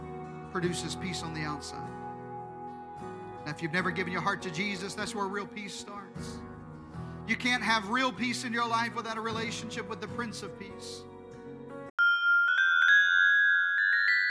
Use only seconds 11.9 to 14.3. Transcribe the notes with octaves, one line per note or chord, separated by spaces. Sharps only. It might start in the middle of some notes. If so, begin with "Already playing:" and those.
F6
F#6
G6
G6
G#6
A6
A#6
B6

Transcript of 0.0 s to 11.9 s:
produces peace on the outside. Now, if you've never given your heart to Jesus, that's where real peace starts. You can't have real peace in your life without a relationship with the Prince of Peace.